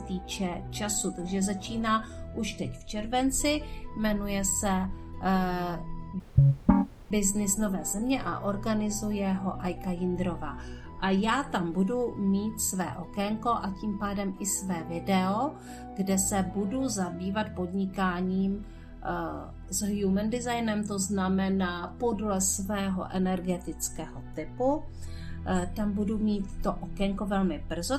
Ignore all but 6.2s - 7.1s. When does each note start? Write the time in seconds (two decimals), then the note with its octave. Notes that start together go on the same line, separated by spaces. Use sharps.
6.38 C#3
6.69 G3 A#3 C#4